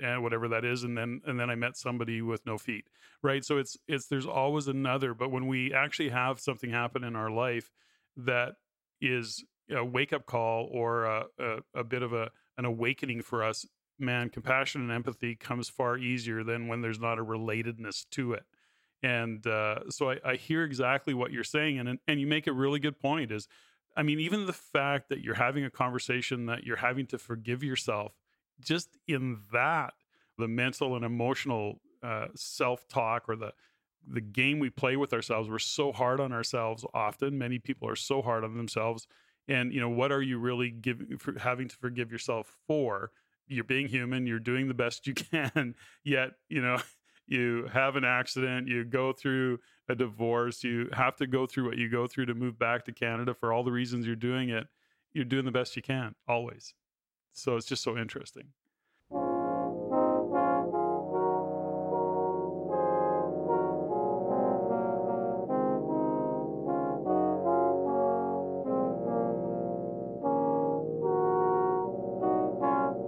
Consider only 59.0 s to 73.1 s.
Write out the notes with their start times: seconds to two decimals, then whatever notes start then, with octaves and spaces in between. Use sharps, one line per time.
59.12 A#1 G#2 F3 C#4 F4
59.92 C4 D#4
60.32 C#4 F4
60.71 F#2 D#3 F#3 F4 G#4
61.11 F#4 A#4
61.90 F#4 A#4
62.30 F2 D#3 F#3
62.69 G#4 C5
63.48 F#4 A#4
63.88 C2 A#2 F#3 F4 G#4
64.28 G#3 C4
64.67 A#3
65.07 A#3
65.47 C#2 C3 D#3 G#3 C4
65.87 C4 D#4
66.66 C#4 F4
67.05 F#2 C#3 F#3 D#4 F#4
67.45 F4 G#4
67.84 A#3 C#4
68.64 C2 A#2 F3 G#3 C4
69.03 A#3 C#4
69.43 A#3
70.22 A#1 G#2 D#3 A#3 C#4
71.02 F#4 A#4
71.81 C2 A#2 F#3
72.20 D#4 F#4
72.60 C#4 F4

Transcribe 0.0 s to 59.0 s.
and, whatever that is and then and then i met somebody with no feet right so it's it's there's always another but when we actually have something happen in our life that is a wake up call or a, a, a bit of a an awakening for us man compassion and empathy comes far easier than when there's not a relatedness to it and uh, so I, I, hear exactly what you're saying, and and you make a really good point. Is I mean, even the fact that you're having a conversation that you're having to forgive yourself, just in that, the mental and emotional uh, self talk or the the game we play with ourselves, we're so hard on ourselves. Often, many people are so hard on themselves. And you know, what are you really giving for having to forgive yourself for? You're being human. You're doing the best you can. Yet, you know, you have an accident, you go through a divorce, you have to go through what you go through to move back to Canada for all the reasons you're doing it. You're doing the best you can always. So it's just so interesting.